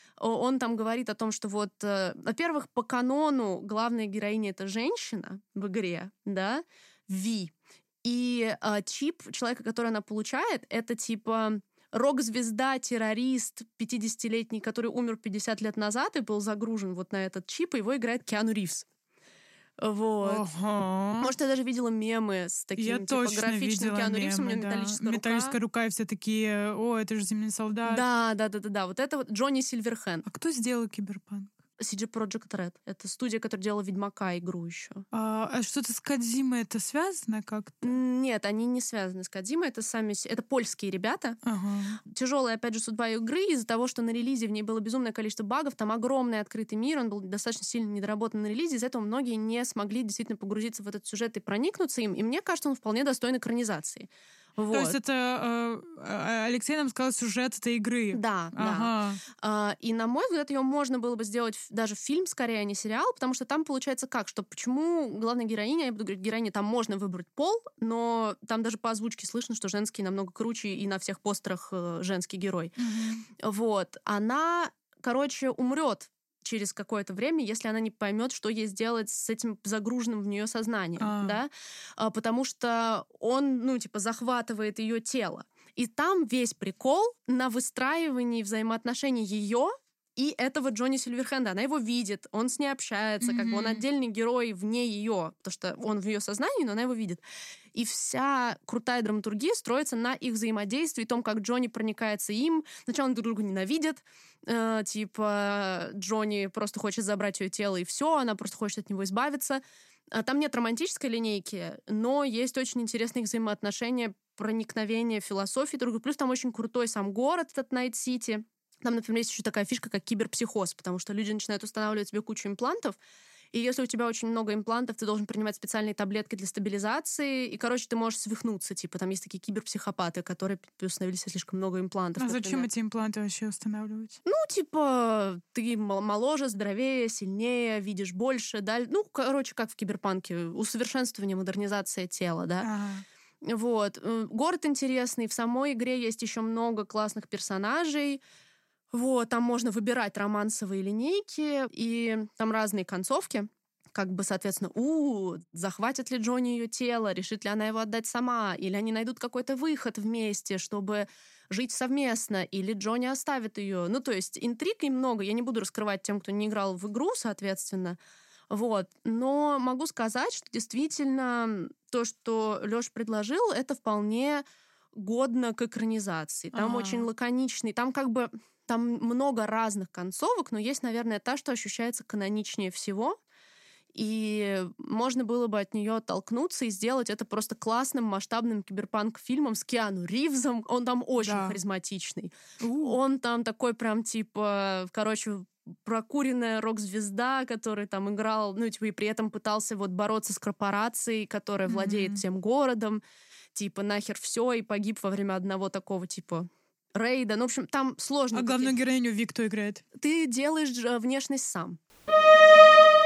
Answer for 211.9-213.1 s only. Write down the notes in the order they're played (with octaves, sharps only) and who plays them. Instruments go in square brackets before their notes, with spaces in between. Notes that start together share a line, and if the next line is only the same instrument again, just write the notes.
[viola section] D#5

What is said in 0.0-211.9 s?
он там говорит о том, что вот, э, во-первых, по канону главная героиня это женщина в игре, да, Ви. И э, чип человека, который она получает, это типа рок-звезда, террорист, 50-летний, который умер 50 лет назад и был загружен вот на этот чип, его играет Киану Ривз. Вот. Ага. Может, я даже видела мемы с таким я типа, точно графичным Киану Ривзом, у него да. металлическая рука. Металлическая рука, и все такие, о, это же зимний солдат. Да, да, да, да, да. Вот это вот Джонни Сильверхенд. А кто сделал Киберпанк? CG Project Red. Это студия, которая делала Ведьмака игру еще. А, а что-то с Кадзимой это связано как-то? Нет, они не связаны с Кадзимой. Это сами... Это польские ребята. Ага. Тяжелая, опять же, судьба игры из-за того, что на релизе в ней было безумное количество багов. Там огромный открытый мир. Он был достаточно сильно недоработан на релизе. Из-за этого многие не смогли действительно погрузиться в этот сюжет и проникнуться им. И мне кажется, он вполне достоин экранизации. Вот. То есть это э, Алексей нам сказал сюжет этой игры. Да, ага. да. Э, и на мой взгляд, ее можно было бы сделать даже фильм скорее, а не сериал, потому что там получается как, что почему главная героиня, я буду говорить, героиня, там можно выбрать пол, но там даже по озвучке слышно, что женский намного круче, и на всех постерах э, женский герой. Угу. Вот. Она короче, умрет через какое-то время, если она не поймет, что ей сделать с этим загруженным в нее сознанием, а. да, а, потому что он, ну, типа, захватывает ее тело. И там весь прикол на выстраивании взаимоотношений ее и этого Джонни Сильверхенда. Она его видит, он с ней общается, mm-hmm. как бы он отдельный герой вне ее, потому что он в ее сознании, но она его видит. И вся крутая драматургия строится на их взаимодействии, том, как Джонни проникается им. Сначала они друг друга ненавидят, э, типа Джонни просто хочет забрать ее тело и все, она просто хочет от него избавиться. А там нет романтической линейки, но есть очень интересные взаимоотношения, проникновение философии друг друга. Плюс там очень крутой сам город, этот Night City там, например, есть еще такая фишка, как киберпсихоз, потому что люди начинают устанавливать себе кучу имплантов, и если у тебя очень много имплантов, ты должен принимать специальные таблетки для стабилизации, и, короче, ты можешь свихнуться. Типа, там есть такие киберпсихопаты, которые установили себе слишком много имплантов. А например. зачем эти импланты вообще устанавливать? Ну, типа, ты моложе, здоровее, сильнее, видишь больше, да. Ну, короче, как в киберпанке, усовершенствование, модернизация тела, да. Ага. Вот. Э, город интересный. В самой игре есть еще много классных персонажей. Вот, там можно выбирать романсовые линейки, и там разные концовки как бы, соответственно, у, захватит ли Джонни ее тело, решит ли она его отдать сама, или они найдут какой-то выход вместе, чтобы жить совместно, или Джонни оставит ее. Ну, то есть интриг и много. Я не буду раскрывать тем, кто не играл в игру, соответственно. Вот. Но могу сказать, что действительно то, что Лёш предложил, это вполне годно к экранизации. Там ага. очень лаконичный, там как бы Там много разных концовок, но есть, наверное, та, что ощущается каноничнее всего. И можно было бы от нее оттолкнуться и сделать это просто классным масштабным киберпанк-фильмом с Киану Ривзом. Он там очень да. харизматичный. У. Он там такой прям типа, короче, прокуренная рок-звезда, который там играл, ну, типа, и при этом пытался вот бороться с корпорацией, которая mm-hmm. владеет всем городом, типа, нахер все, и погиб во время одного такого, типа, рейда. Ну, в общем, там сложно. А главную героиню Вик кто играет? Ты делаешь э, внешность сам.